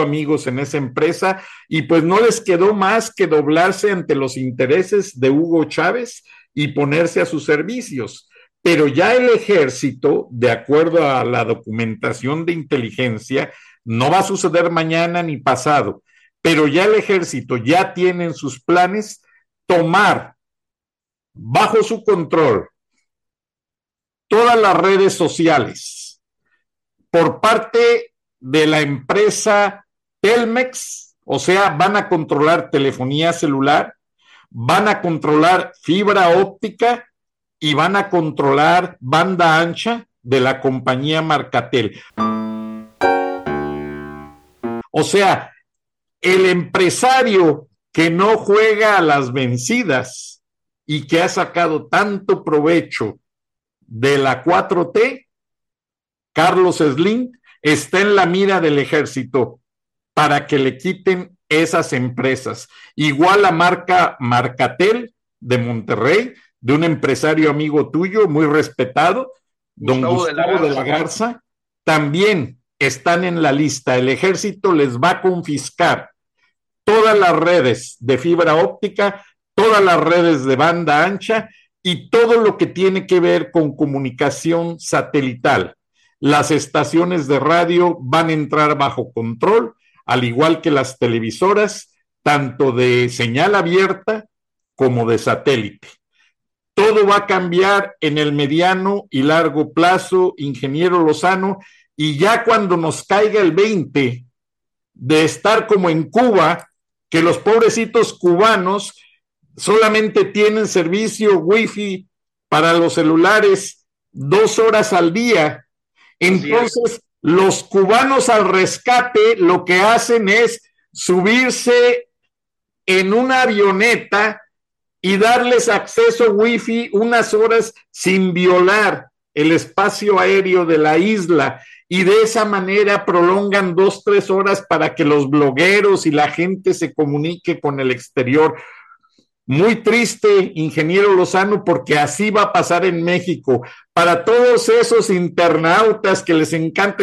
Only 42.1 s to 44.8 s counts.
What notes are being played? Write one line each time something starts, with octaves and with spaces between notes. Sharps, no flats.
A2 D6
C#4 F#4 A#4 G5
D2
A#2